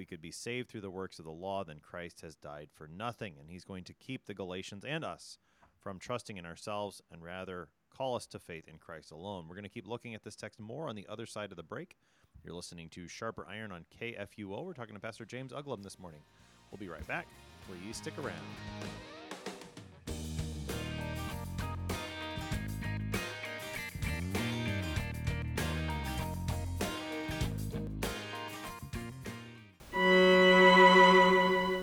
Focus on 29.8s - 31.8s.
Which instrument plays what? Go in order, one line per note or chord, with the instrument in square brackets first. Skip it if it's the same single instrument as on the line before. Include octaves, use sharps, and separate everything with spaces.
[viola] F#3 B5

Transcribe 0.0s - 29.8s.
we could be saved through the works of the law, then Christ has died for nothing. And he's going to keep the Galatians and us from trusting in ourselves and rather call us to faith in Christ alone. We're going to keep looking at this text more on the other side of the break. You're listening to Sharper Iron on KFUO. We're talking to Pastor James Uglum this morning. We'll be right back. Please stick around.